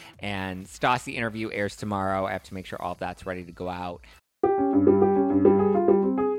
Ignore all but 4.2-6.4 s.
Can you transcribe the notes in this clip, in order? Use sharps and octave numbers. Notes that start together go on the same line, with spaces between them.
G4
C#4
G2
G3
G4
C#4
G2
G3
G#4
F4
G3
C4
G#4